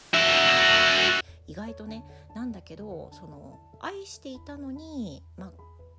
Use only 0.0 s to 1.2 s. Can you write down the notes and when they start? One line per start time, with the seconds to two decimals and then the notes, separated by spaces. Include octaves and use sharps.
0.13 F#4 E5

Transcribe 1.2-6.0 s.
意外とねなんだけどその愛していたのに、まあ、